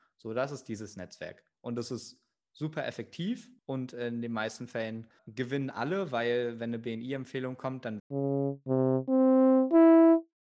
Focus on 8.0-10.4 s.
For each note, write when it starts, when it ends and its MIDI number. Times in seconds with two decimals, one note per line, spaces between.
8.11 8.49 49
8.68 8.97 48
9.08 9.64 60
9.73 10.13 64